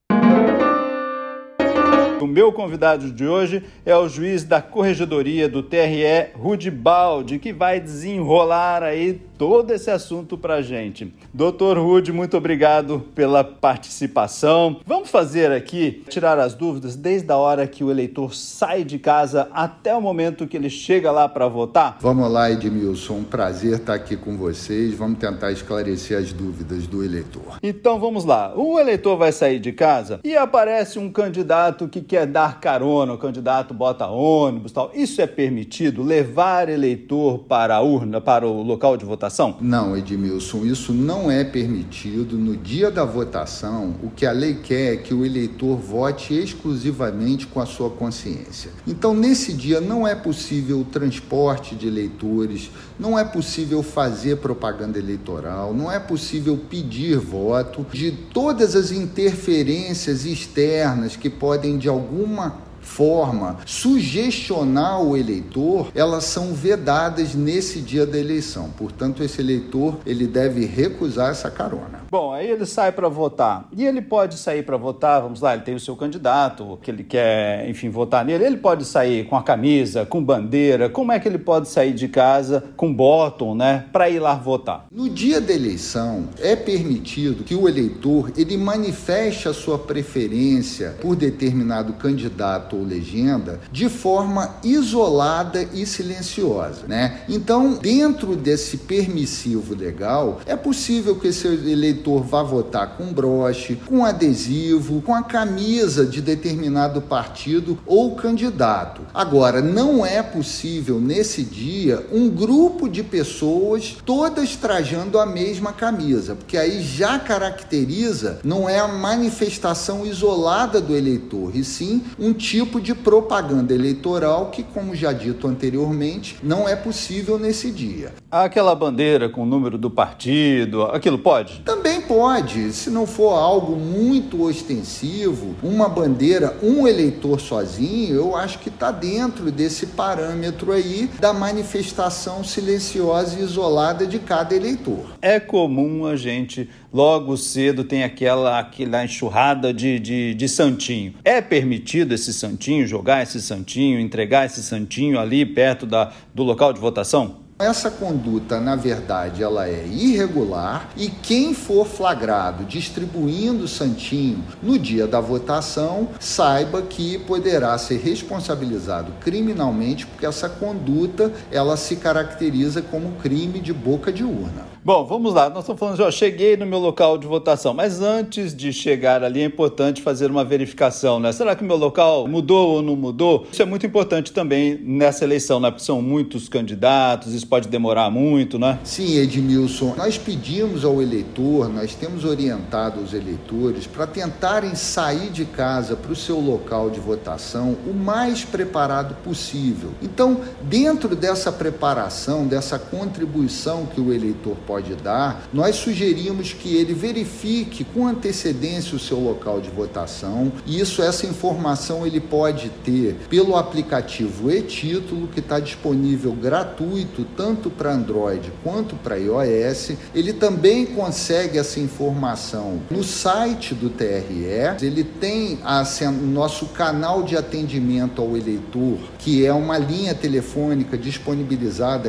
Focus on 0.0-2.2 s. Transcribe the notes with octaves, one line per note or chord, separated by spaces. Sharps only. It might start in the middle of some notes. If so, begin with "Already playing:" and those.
G#3 A#3
G#3 A#3
C4
A3 B3
C#4 D#4
C4 D4
C#4 D#4
C4 D4
D4
C#4 D#4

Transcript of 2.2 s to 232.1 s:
o meu convidado de hoje é o juiz da Corregedoria do TRE, Rudi Baldi, que vai desenrolar aí todo esse assunto para gente. Doutor Rude, muito obrigado pela participação. Vamos fazer aqui, tirar as dúvidas desde a hora que o eleitor sai de casa até o momento que ele chega lá para votar? Vamos lá, Edmilson. Um prazer estar aqui com vocês. Vamos tentar esclarecer as dúvidas do eleitor. Então vamos lá. O eleitor vai sair de casa e aparece um candidato que quer dar carona, o candidato bota ônibus tal. Isso é permitido? Levar eleitor para a urna, para o local de votação? Não, Edmilson, isso não é permitido. No dia da votação, o que a lei quer é que o eleitor vote exclusivamente com a sua consciência. Então, nesse dia, não é possível o transporte de eleitores, não é possível fazer propaganda eleitoral, não é possível pedir voto de todas as interferências externas que podem, de alguma forma sugestionar o eleitor, elas são vedadas nesse dia da eleição. Portanto, esse eleitor ele deve recusar essa carona. Bom, aí ele sai para votar. E ele pode sair para votar, vamos lá, ele tem o seu candidato, que ele quer, enfim, votar nele. Ele pode sair com a camisa, com bandeira. Como é que ele pode sair de casa com bottom, né, para ir lá votar? No dia da eleição, é permitido que o eleitor ele manifeste a sua preferência por determinado candidato ou legenda de forma isolada e silenciosa, né? Então, dentro desse permissivo legal, é possível que esse eleitor vá votar com broche, com adesivo, com a camisa de determinado partido ou candidato. Agora, não é possível nesse dia um grupo de pessoas todas trajando a mesma camisa, porque aí já caracteriza não é a manifestação isolada do eleitor, e sim um tipo tipo de propaganda eleitoral que, como já dito anteriormente, não é possível nesse dia. Aquela bandeira com o número do partido, aquilo pode? Também pode, se não for algo muito ostensivo, uma bandeira, um eleitor sozinho, eu acho que está dentro desse parâmetro aí da manifestação silenciosa e isolada de cada eleitor. É comum a gente logo cedo tem aquela, aquela enxurrada de, de, de santinho. É permitido esse santinho, jogar esse santinho, entregar esse santinho ali perto da, do local de votação? Essa conduta, na verdade, ela é irregular e quem for flagrado distribuindo santinho no dia da votação, saiba que poderá ser responsabilizado criminalmente porque essa conduta ela se caracteriza como crime de boca de urna. Bom, vamos lá. Nós estamos falando, já cheguei no meu local de votação, mas antes de chegar ali é importante fazer uma verificação, né? Será que o meu local mudou ou não mudou? Isso é muito importante também nessa eleição, né? Porque são muitos candidatos, isso pode demorar muito, né? Sim, Edmilson. Nós pedimos ao eleitor, nós temos orientado os eleitores para tentarem sair de casa para o seu local de votação o mais preparado possível. Então, dentro dessa preparação, dessa contribuição que o eleitor pode pode dar, nós sugerimos que ele verifique com antecedência o seu local de votação. E isso, essa informação ele pode ter pelo aplicativo e-título que está disponível gratuito tanto para Android quanto para iOS. Ele também consegue essa informação no site do TRE. Ele tem o nosso canal de atendimento ao eleitor, que é uma linha telefônica disponibilizada